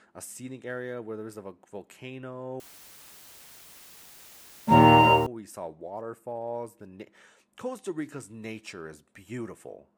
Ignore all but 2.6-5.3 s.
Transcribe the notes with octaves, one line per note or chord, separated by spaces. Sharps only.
D#2 A#2 A#5